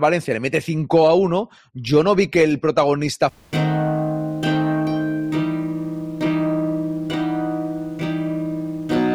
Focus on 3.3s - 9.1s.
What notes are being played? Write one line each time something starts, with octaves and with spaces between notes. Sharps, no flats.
D#3 A3 C4 D#4 F#5
D#3 A3 C4 D#4 G5
G5
E3 G3 D#4
E3 G3 D#4
E3 G3 D#4 F#5
E3 G3 D#4
B2 F#3 B3 D#4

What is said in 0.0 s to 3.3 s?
Valencia y le mete 5 a 1, yo no vi que el protagonista